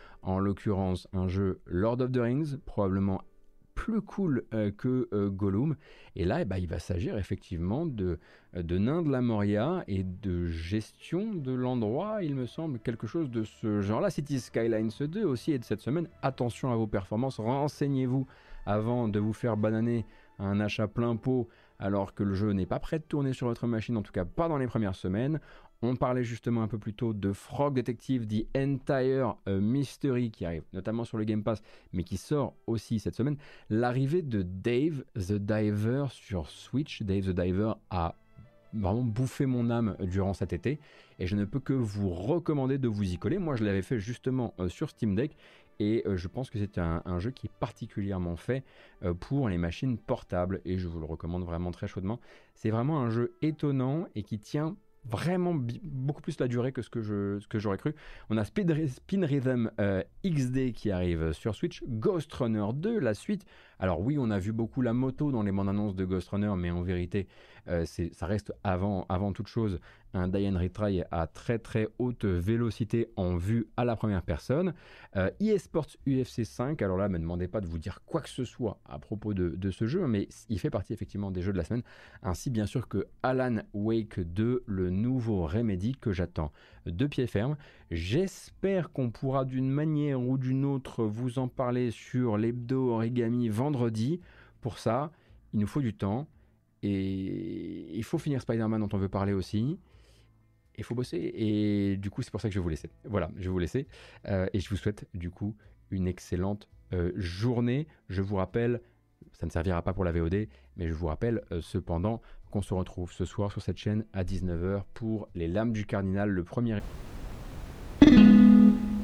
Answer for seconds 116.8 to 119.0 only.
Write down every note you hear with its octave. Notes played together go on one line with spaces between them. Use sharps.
G#3 B3 C#4 D4